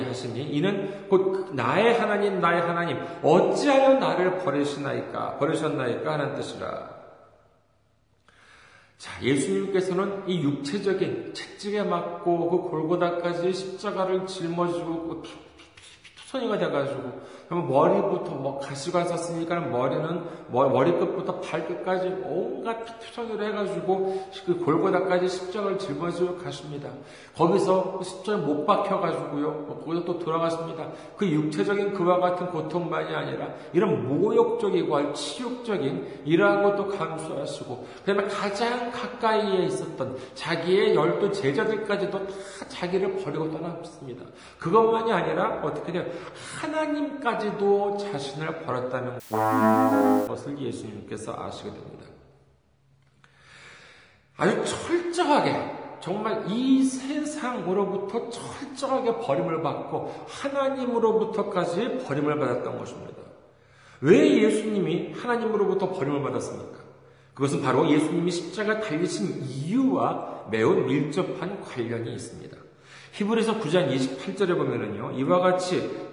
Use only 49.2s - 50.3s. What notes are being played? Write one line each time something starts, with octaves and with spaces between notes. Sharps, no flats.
A2
C4
A3
C4
G#2 C#4
C4